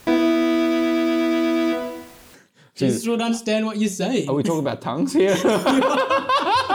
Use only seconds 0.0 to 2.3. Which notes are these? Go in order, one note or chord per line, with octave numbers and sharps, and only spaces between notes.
B3 E4